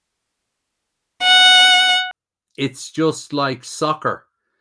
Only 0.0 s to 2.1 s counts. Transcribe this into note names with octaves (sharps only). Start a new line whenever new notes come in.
F#5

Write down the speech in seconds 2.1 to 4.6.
It's just like soccer